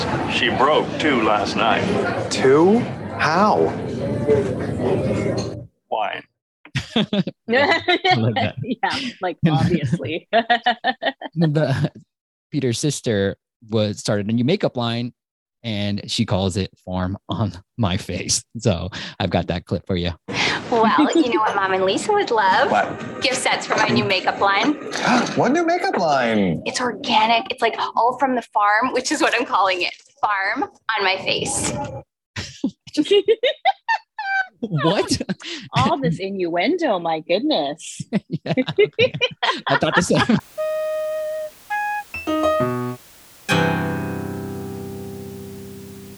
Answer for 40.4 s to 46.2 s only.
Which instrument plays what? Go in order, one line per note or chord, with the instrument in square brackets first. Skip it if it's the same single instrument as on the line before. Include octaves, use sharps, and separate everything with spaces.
[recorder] D#5
G#5
[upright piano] E7
D#4
D#5
B2
[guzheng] E2 G2 C3 F#4 G5 G#5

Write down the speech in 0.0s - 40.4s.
She broke two last night. Two? How? Wine. yeah, that. like obviously. And the Peter's sister was started a new makeup line, and she calls it farm on My Face." So I've got that clip for you. Well, you know what Mom and Lisa would love? What? Gift sets for my new makeup line. what new makeup line? It's organic. It's like all from the farm, which is what I'm calling it. Farm on my face. What? all this innuendo, my goodness. Yeah. I thought the same.